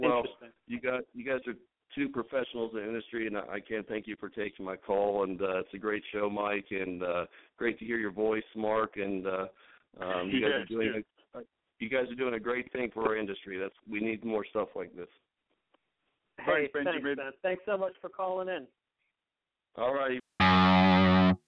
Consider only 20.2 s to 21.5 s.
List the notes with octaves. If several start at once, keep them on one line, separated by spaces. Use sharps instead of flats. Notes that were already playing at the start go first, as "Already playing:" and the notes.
F#2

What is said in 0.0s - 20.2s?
Well, you got you guys are two professionals in the industry, and I can't thank you for taking my call. And uh, it's a great show, Mike, and uh, great to hear your voice, Mark. And uh, um, you guys yes, are doing a, you guys are doing a great thing for our industry. That's we need more stuff like this. Hey, Thanks, Benjamin. thanks, Ben. Thanks so much for calling in. All righty.